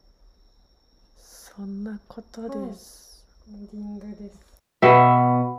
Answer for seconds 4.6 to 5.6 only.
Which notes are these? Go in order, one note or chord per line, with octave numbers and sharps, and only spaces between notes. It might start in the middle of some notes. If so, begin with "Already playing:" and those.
B2 B3 E5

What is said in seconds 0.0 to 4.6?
そんなことです。エンディングです。